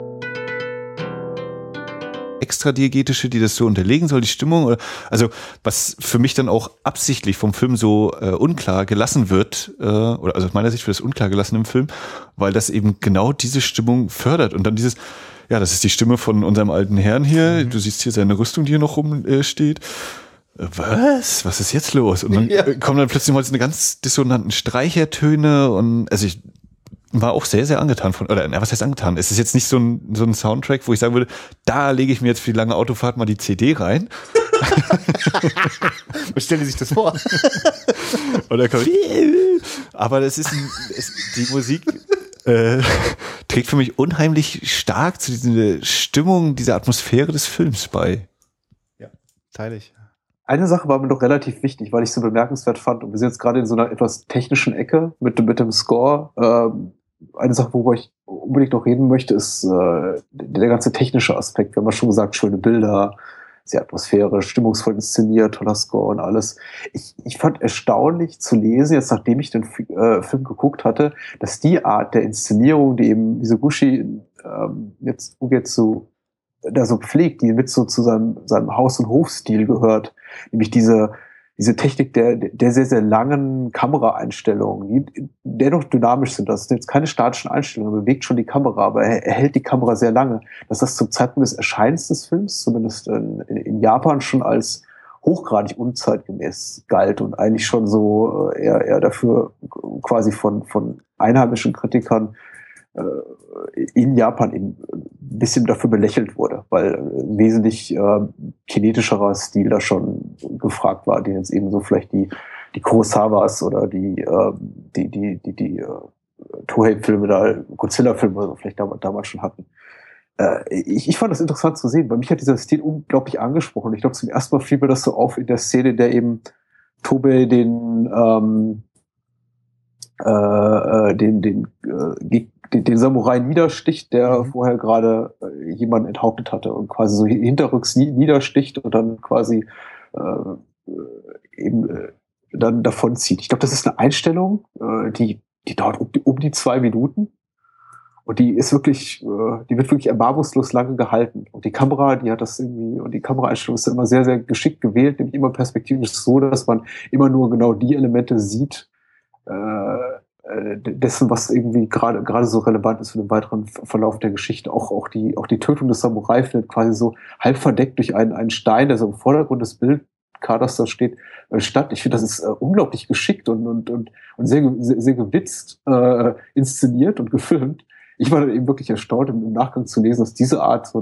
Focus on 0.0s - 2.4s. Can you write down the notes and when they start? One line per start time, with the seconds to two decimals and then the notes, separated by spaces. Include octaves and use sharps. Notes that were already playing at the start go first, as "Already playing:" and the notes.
Already playing: B2 A3
0.22 B4
0.35 A4
0.47 B4
0.60 A4
0.97 E2 B2 G3 C4
1.37 C4
1.74 D4
1.87 C4
2.01 B3
2.14 C4